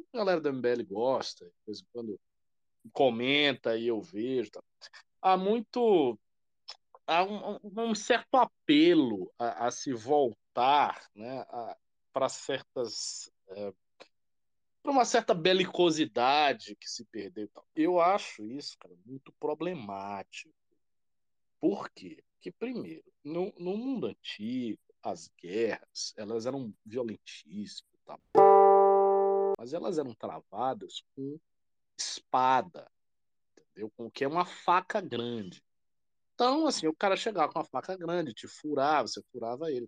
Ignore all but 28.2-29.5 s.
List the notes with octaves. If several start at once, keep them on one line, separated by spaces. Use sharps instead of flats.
G3 A4